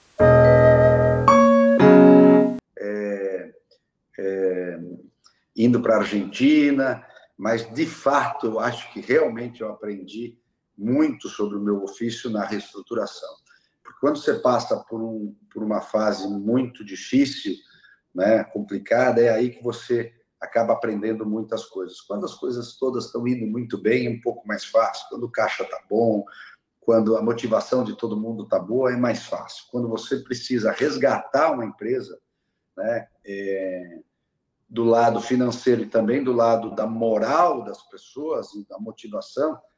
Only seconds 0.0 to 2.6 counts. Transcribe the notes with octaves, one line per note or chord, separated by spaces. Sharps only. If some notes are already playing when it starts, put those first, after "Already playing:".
E1 D#5
B4
A#3 C#5 C#6
C#3 F#3 B3 C#4 G#4 D#5